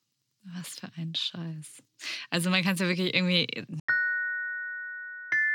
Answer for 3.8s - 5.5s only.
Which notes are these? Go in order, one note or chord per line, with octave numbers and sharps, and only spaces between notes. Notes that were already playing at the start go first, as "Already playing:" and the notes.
F#6 A#6
A6 C7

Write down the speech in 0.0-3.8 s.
was für ein Scheiß. Also man kann es ja wirklich irgendwie,